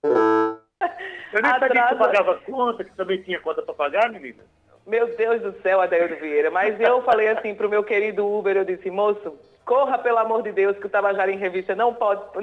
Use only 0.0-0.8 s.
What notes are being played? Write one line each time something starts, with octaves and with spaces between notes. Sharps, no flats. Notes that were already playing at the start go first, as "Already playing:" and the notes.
D3
B2
A2